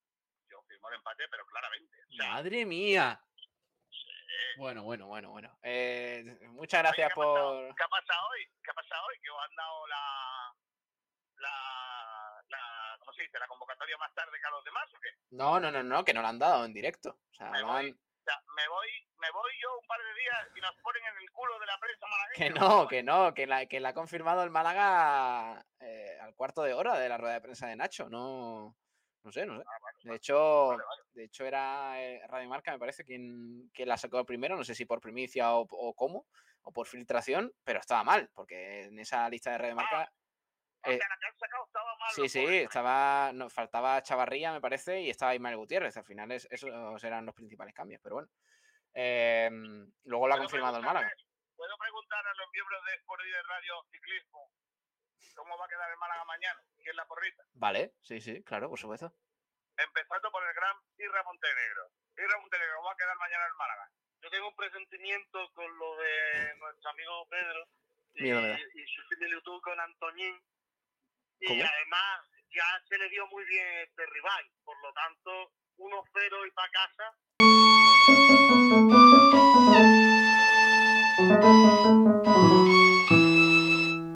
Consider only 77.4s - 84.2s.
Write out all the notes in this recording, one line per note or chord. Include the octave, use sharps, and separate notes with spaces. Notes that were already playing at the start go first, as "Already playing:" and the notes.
Already playing: A3 C#6
C#4
C#4
B3
A3
B3 D6
C#4
C#4 B5
B3
G#3
A3 A5
F#3
G#3
A3 B5
G#3
A3
G#3
G#3 B5
F#3
E3
F#3
C#6
E3 E6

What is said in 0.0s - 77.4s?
Yo firmo el empate, pero claramente. ¡Madre mía! Bueno, bueno, bueno, bueno. Eh, muchas gracias por. ¿Qué ha pasado hoy? ¿Qué ha pasado hoy? Que os han dado la, la, la, ¿cómo se dice? La convocatoria más tarde que a los demás, ¿o qué? No, no, no, no, que no lo han dado en directo. O sea, voy, han- sea, me voy, me voy yo un par de días y nos ponen en el culo de la prensa Que malagueña. no, que no, que la, que la ha confirmado el Málaga eh, al cuarto de hora de la rueda de prensa de Nacho. No, no sé, no sé. De hecho, de hecho era eh, Radio Marca, me parece, quien, quien la sacó primero. No sé si por primicia o, o cómo, o por filtración, pero estaba mal, porque en esa lista de Radio Marca. Eh, sí, sí, estaba. No, faltaba Chavarría, me parece, y estaba Ismael Gutiérrez. Al final es- esos eran los principales cambios, pero bueno. Eh, luego lo ha confirmado el Málaga. ¿Puedo preguntar a los miembros de Sport y de Radio Ciclismo cómo va a quedar el Málaga mañana? ¿Quién es la porrita? Vale, sí, sí, claro, por supuesto. Empezando por el gran Irra Montenegro. Irra Montenegro, ¿cómo va a quedar mañana el Málaga? Yo tengo un presentimiento con lo de nuestro amigo Pedro y, y su similitud con Antoñín. Y ¿Cómo? además ya se le dio muy bien este rival. Por lo tanto, 1-0 y para casa,